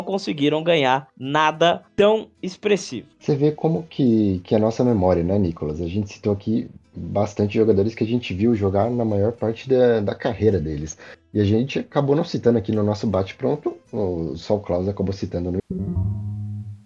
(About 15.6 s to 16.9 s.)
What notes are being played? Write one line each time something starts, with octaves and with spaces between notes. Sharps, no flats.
F#3
G2
F3
F#2
G#2